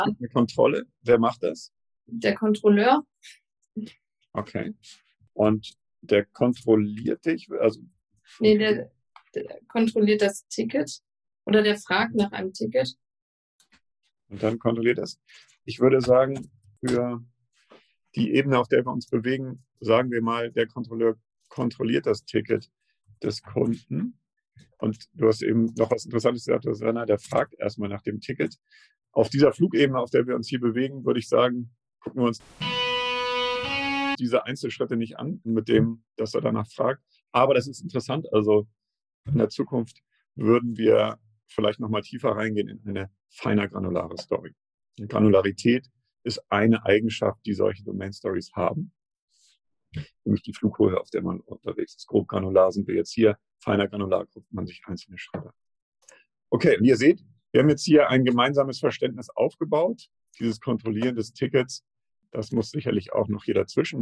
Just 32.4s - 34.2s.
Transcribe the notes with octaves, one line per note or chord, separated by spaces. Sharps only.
B3
C#4